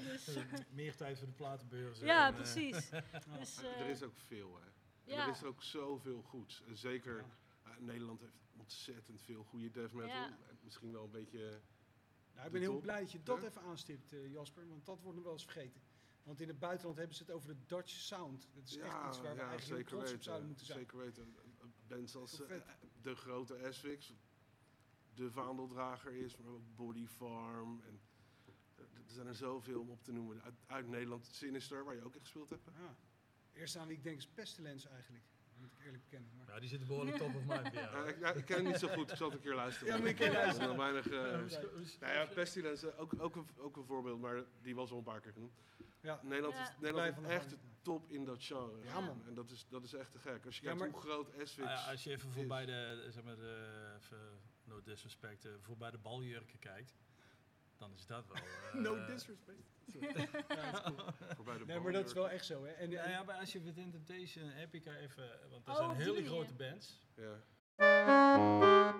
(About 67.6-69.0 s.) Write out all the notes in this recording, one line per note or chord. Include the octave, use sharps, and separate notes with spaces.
G#3 D5
C#4 C#5
G#2
G#3 G4